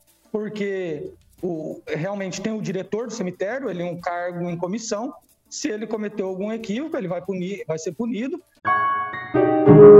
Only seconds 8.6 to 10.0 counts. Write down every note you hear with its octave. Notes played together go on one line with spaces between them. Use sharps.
F#5 C#6 F#6 G#6
A#6 C7
D#4 F#4 G4 D5
D#3 F#3 G#3 D4 G#4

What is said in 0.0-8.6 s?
porque o, realmente tem o diretor do cemitério, ele é um cargo em comissão. Se ele cometeu algum equívoco, ele vai, punir, vai ser punido.